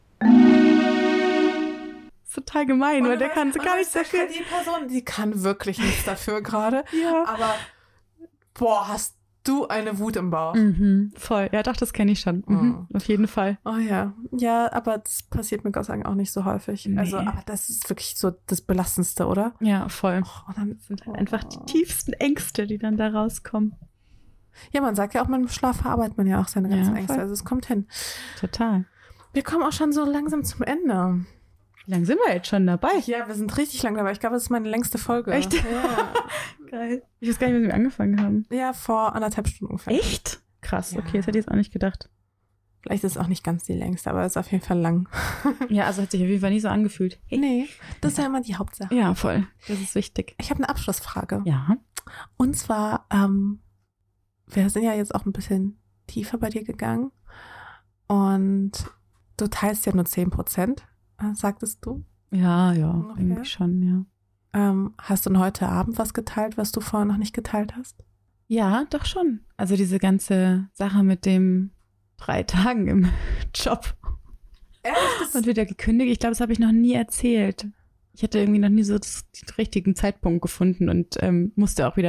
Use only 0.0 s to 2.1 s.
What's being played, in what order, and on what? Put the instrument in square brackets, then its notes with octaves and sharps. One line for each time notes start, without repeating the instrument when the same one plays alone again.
[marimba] A3 B3 [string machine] D#4 F#4